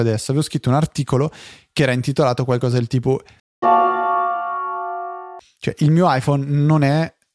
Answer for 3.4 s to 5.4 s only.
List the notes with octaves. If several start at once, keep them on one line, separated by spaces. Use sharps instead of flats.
F#4 D5 F5 A5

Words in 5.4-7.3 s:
cioè, il mio iPhone non è,